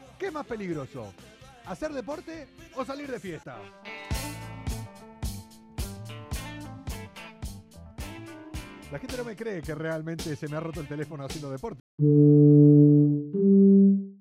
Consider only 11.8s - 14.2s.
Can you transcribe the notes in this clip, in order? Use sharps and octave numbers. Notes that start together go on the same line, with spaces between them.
D3
G3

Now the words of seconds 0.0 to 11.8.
¿Qué más peligroso? ¿Hacer deporte o salir de fiesta? La gente no me cree que realmente se me ha roto el teléfono haciendo deporte.